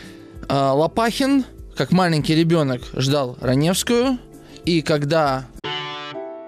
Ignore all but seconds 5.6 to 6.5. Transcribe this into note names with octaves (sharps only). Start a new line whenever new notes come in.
D3 F#4 A4
E4 G4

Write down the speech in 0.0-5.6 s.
Лопахин, как маленький ребенок, ждал Раневскую, и когда